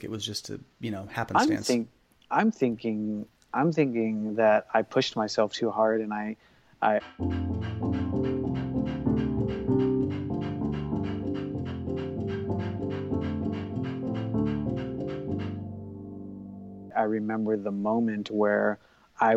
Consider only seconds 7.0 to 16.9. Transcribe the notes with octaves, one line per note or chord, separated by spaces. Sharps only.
F1 F2 F3 D4
A2 F3 A3
G1 F2 F3 D4
C3 A3 D4 G4 C5
C2 C3 F3
D2 D3 F3 C4
D2 C3 A3 D4
C2 C3 A3 C4
C3 G3 D4
G1 G2 D3
A1 G2 D3 F3
D2 D3 G3
G2 F3 A3 D4
D3 G3 C4
F1 F2 C3 F3
D3 F3 C4 G4
A1 G2 D3 G3
A1 G2 F3 D4 F4
G2 D3 G3 C4 A4
F1 F2 D3 A3 C4
G2 F3 A3
C3 F3 A3
A2 F3 C4
D2 D3 A3
C3 G3 F4 C5
D3 G3 F4 C5
G1 G2 F3 A3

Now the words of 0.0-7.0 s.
it was just a you know I'm happenstance? think, I'm thinking, I'm thinking that I pushed myself too hard, and I, I,